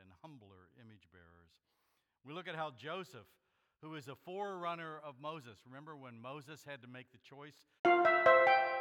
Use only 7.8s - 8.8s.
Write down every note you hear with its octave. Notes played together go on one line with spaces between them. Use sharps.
F4 F5
E5
C5 E5
G5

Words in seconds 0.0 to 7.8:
and humbler image bearers. We look at how Joseph, who is a forerunner of Moses, remember when Moses had to make the choice?